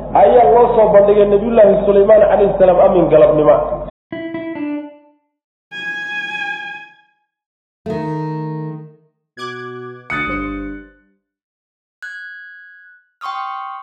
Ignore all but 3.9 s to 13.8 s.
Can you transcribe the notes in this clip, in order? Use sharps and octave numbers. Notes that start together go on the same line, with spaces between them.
E4
E4
D4
G#5
D#3 A3
B2 D6 F#6 G#6
D2 D#6 F#6 A6 C#7
G1 G2 C5
F#6 G#6
G5 C6 C#6 D#6 F6